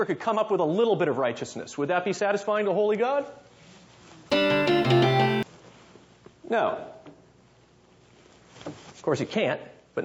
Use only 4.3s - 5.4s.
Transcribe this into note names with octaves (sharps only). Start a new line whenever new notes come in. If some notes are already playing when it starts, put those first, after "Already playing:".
G3 D4
D3
A3 F4
C3
F4
A2 G4
A3